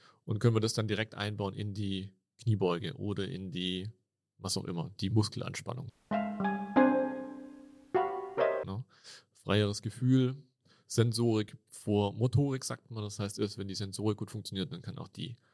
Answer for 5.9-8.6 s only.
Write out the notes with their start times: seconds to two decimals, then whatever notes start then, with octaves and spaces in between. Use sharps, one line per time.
6.11 G#3 E5 F5
6.40 G3 G#5
6.76 C4 D4 G#4 C5 G#5
7.95 F#4 G4 F5 B5
8.37 G4 A#4 C5 C#5 D#5 E5